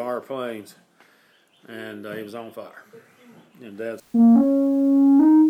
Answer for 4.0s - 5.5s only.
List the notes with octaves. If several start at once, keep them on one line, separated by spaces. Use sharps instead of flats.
A#3
C#4
D#4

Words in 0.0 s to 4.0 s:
our planes, and uh, he was on fire. And Dad